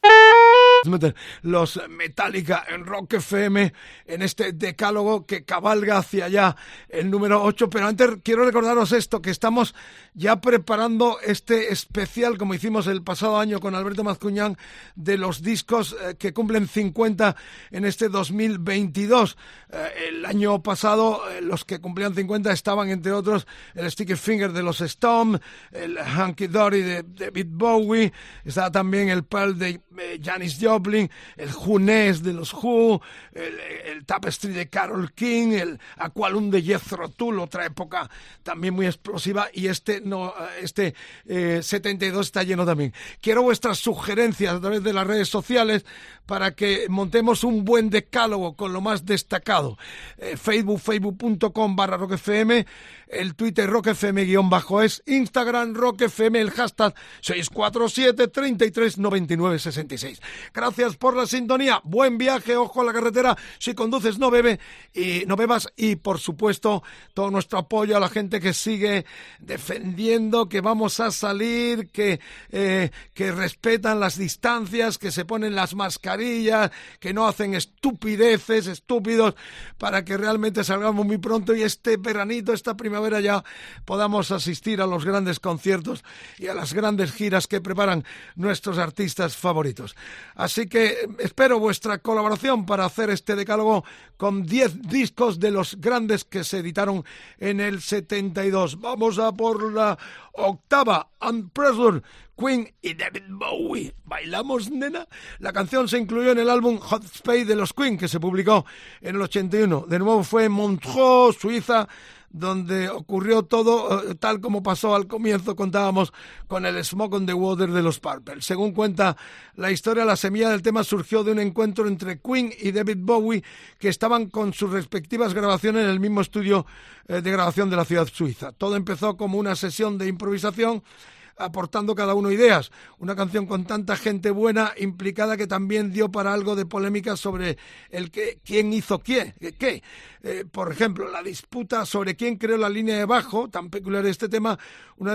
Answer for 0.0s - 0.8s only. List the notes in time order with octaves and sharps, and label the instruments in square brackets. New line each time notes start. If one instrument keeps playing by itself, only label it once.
[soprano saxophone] G#4
A4
A#4
B4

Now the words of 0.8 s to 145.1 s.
meter los Metallica en Rock FM en este decálogo que cabalga hacia allá el número 8. Pero antes quiero recordaros esto, que estamos ya preparando este especial, como hicimos el pasado año con Alberto Mazcuñán, de los discos eh, que cumplen 50 en este 2022. Eh, el año pasado eh, los que cumplían 50 estaban entre otros el Sticky Finger de los Storm, el Hanky Dory de David Bowie, estaba también el Pearl de eh, Janis Joplin, el Junés de los Who, el, Tapestry de Carol King, el Aqualum de Jethro Tull, otra época también muy explosiva y este no este eh, 72 está lleno también. Quiero vuestras sugerencias a través de las redes sociales para que montemos un buen decálogo con lo más destacado. Eh, Facebook, facebook.com barra roquefm, el Twitter roquefm guion bajo es, Instagram roquefm, el hashtag 647 33 99 66. Gracias por la sintonía, buen viaje, ojo a la carretera, si conduces no bebe y no bebas y por supuesto todo nuestro apoyo a la gente que sigue defendiendo que vamos a salir, que, eh, que respetan las distancias, que se ponen las mascarillas, que no hacen estupideces, estúpidos, para que realmente salgamos muy pronto y este veranito, esta primavera ya podamos asistir a los grandes conciertos y a las grandes giras que preparan nuestros artistas favoritos. Así que espero vuestra colaboración para hacer este decálogo con 10 discos de los grandes que se editaron en el 72. Vamos a por la octava, Unpressure, Queen y David Bowie. ¿Bailamos, nena? La canción se incluyó en el álbum Hot Space de los Queen, que se publicó en el 81. De nuevo fue en Montreux, Suiza, donde ocurrió todo eh, tal como pasó al comienzo, contábamos con el Smoke on the Water de los Purple. Según cuenta la historia, la semilla del tema surgió de un encuentro entre Queen y David Bowie, que estaban con sus respectivas grabaciones en el mismo estudio eh, de grabación de la ciudad suiza. Todo empezó como una sesión de improvisación aportando cada uno ideas. Una canción con tanta gente buena implicada que también dio para algo de polémica sobre el que quién hizo quién, qué. Eh, por ejemplo, la disputa sobre quién creó la línea de bajo, tan peculiar este tema, una